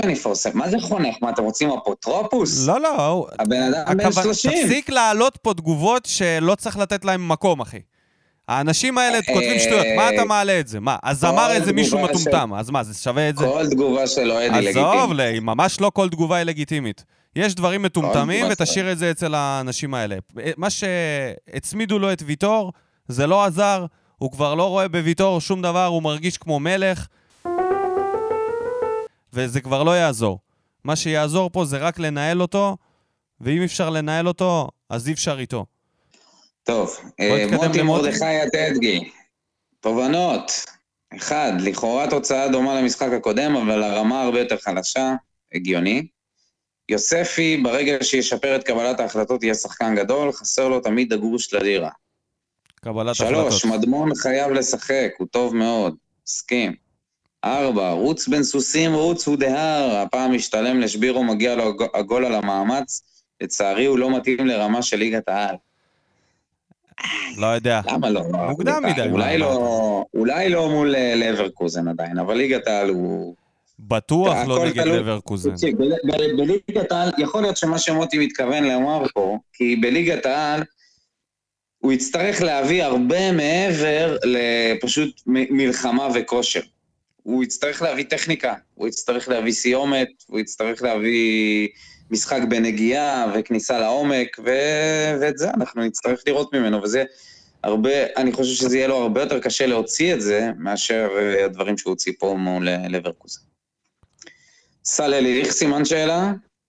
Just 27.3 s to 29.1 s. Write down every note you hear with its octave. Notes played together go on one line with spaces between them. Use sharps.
F4
F#4
G4
F#4
G4
A4
A4
A#4
A#4
B4
A4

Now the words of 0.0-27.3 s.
24/7? מה זה חונך? מה, אתם רוצים אפוטרופוס? לא, לא. הבן אדם בן 30. תפסיק להעלות פה תגובות שלא צריך לתת להם מקום, אחי. האנשים האלה כותבים שטויות, מה אתה מעלה את זה? מה, אז אמר איזה מישהו מטומטם, אז מה, זה שווה את זה? כל תגובה של אוהד היא לגיטימית. עזוב, ממש לא כל תגובה היא לגיטימית. יש דברים מטומטמים, ותשאיר את זה אצל האנשים האלה. מה שהצמידו לו את ויטור, זה לא עזר, הוא כבר לא רואה בוויטור שום דבר, הוא מרגיש כמו מלך,